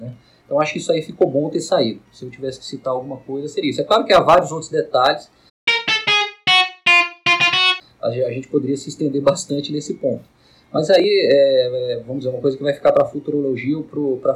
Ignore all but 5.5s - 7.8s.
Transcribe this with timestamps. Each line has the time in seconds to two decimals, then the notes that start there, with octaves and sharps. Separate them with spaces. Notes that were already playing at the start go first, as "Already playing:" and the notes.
5.68 A#4
5.89 A4
6.08 G#4
6.48 F#4
6.87 F4
7.27 F4
7.41 F4
7.53 F#4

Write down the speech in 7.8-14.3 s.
a gente poderia se estender bastante nesse ponto. Mas aí, é, é, vamos dizer, uma coisa que vai ficar para futurologia ou para